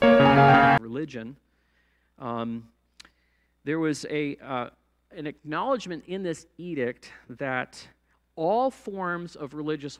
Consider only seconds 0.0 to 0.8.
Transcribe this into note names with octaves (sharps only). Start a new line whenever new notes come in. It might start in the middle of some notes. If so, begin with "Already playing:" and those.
A#3 C#5
C#3
G#5
C#3 F5
G5
C#3